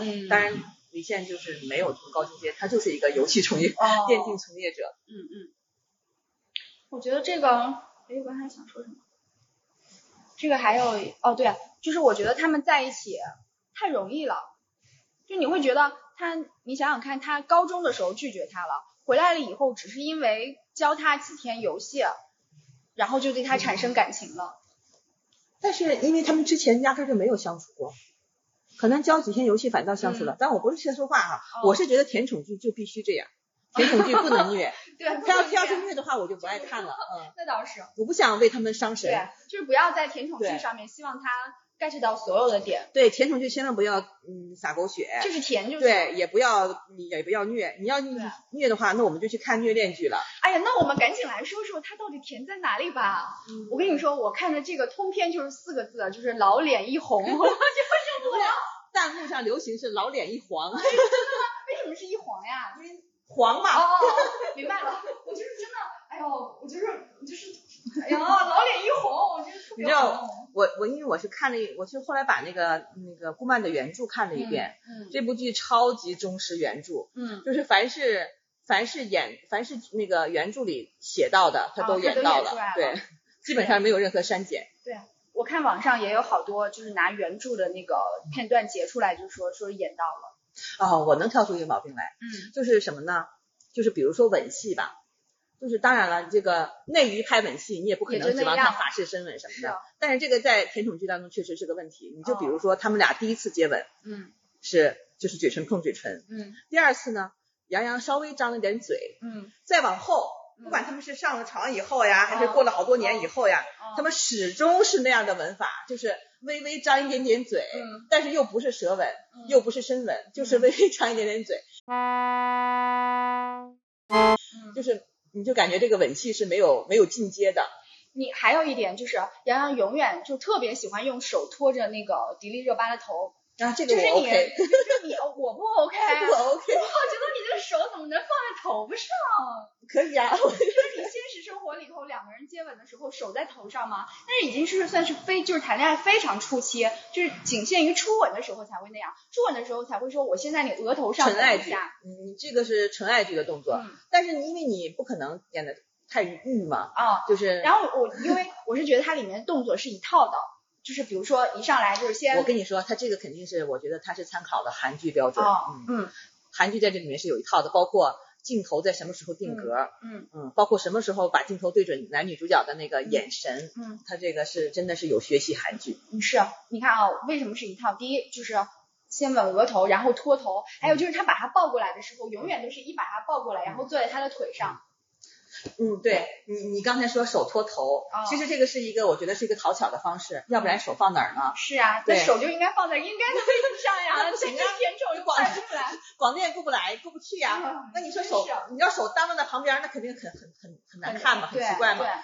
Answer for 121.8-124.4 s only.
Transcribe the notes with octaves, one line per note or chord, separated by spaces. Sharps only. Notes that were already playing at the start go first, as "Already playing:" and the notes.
B3
A3 G#4 C6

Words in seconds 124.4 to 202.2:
嗯，就是你就感觉这个吻戏是没有没有进阶的。你还有一点就是杨洋永远就特别喜欢用手托着那个迪丽热巴的头，啊，这个就是我你，OK，就是 你，哦我不 OK，我 OK，我觉得你的手怎么能放在头上？可以啊。就是你现实生活里头两个人接吻的时候手在头上吗？但是已经是算是非就是谈恋爱非常初期，就是仅限于初吻的时候才会那样，初吻的时候才会说我先在你额头上纯爱剧你这个是纯爱剧的动作，嗯但是你因为你不可能演的太御嘛，啊。就是然后我因为我是觉得它里面动作是一套的，就是比如说一上来就是先我跟你说，他这个肯定是，我觉得他是参考的韩剧标准，哦嗯，嗯韩剧在这里面是有一套的，包括镜头在什么时候定格，嗯嗯，包括什么时候把镜头对准男女主角的那个眼神，嗯他这个是真的是有学习韩剧，嗯是，你看啊，为什么是一套？第一就是。先吻额头，然后托头，还有就是他把他抱过来的时候，永远都是一把他抱过来，然后坐在他的腿上。嗯，对你你刚才说手托头，哦其实这个是一个我觉得是一个讨巧的方式，要不然手放哪儿呢？是啊，那手就应该放在应该的位置上呀， 那不行啊这个甜宠就看出来。广电过不来，过不去呀、嗯那你说手，你要手当在那旁边，那肯定很很很很难看嘛，很奇怪嘛。